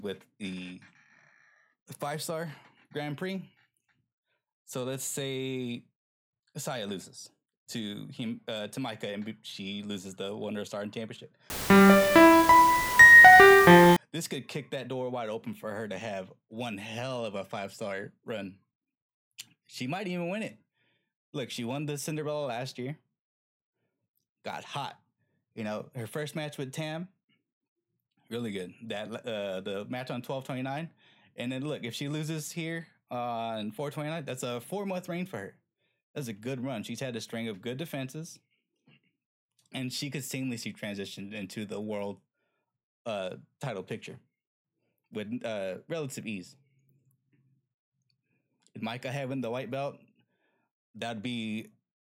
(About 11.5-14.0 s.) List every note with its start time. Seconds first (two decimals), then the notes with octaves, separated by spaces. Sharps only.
11.70 G3
11.90 D5
12.16 E4
12.49 B5
12.99 A#6
13.24 F#5
13.40 G4
13.67 F3